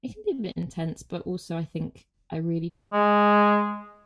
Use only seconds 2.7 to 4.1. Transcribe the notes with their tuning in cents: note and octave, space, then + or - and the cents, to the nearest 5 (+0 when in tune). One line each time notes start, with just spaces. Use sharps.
G#3 -5